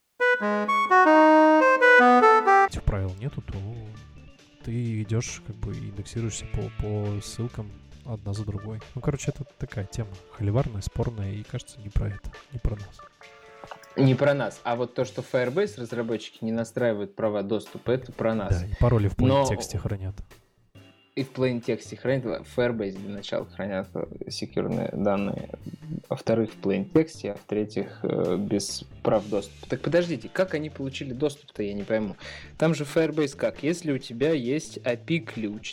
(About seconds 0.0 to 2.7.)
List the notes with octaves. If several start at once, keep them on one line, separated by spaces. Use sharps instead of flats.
B4
G#3
C#6
F#4
D#4
C5
B4
B3
A4
G4